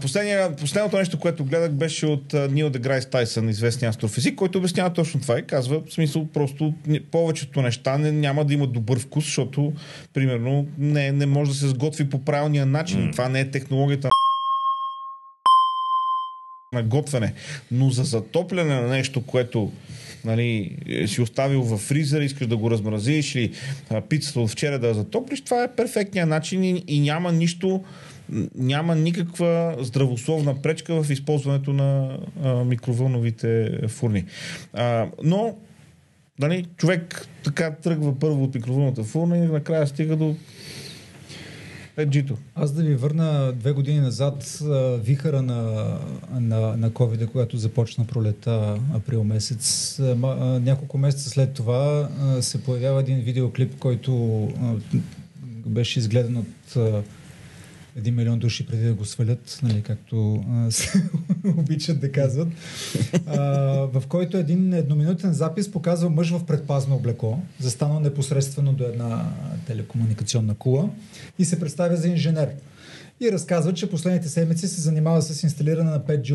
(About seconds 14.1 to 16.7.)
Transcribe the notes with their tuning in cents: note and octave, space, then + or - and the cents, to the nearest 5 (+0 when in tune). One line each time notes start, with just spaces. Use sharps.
C6 +45
C6 -5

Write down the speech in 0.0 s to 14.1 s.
последния, последното нещо, което гледах, беше от Нил Деграйс Тайсън, известния астрофизик, който обяснява точно това и казва, в смисъл, просто повечето неща не, няма да имат добър вкус, защото, примерно, не, не може да се сготви по правилния начин. Mm. Това не е технологията